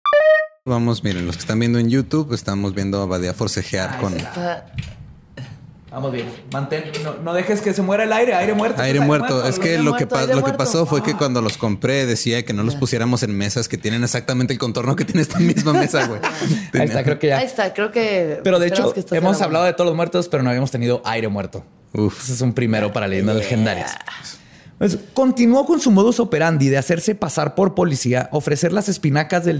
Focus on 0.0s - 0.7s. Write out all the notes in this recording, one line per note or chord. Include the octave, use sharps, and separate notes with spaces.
D6
D5
D#5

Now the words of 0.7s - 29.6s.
Vamos, miren, los que están viendo en YouTube, estamos viendo a Badia forcejear con. Vamos bien. Mantén, no, dejes que se muera el aire, aire muerto. Aire, muerto. Es que lo que, lo que pasó fue que cuando los compré decía que no los pusiéramos en mesas que tienen exactamente el contorno que tiene esta misma mesa, güey. Ahí está, creo que ya. Ahí está, creo que. Pero de hecho, hemos hablado de todos los muertos, pero no habíamos tenido aire muerto. Uf. Ese es un primero para leyendas legendarias. Pues, continuó con su modus operandi de hacerse pasar por policía, ofrecer las espinacas del